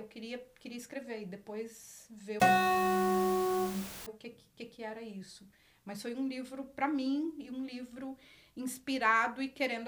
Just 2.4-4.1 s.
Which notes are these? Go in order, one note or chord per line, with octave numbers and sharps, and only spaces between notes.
G3 F#4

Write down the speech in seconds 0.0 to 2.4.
eu queria, queria escrever e depois ver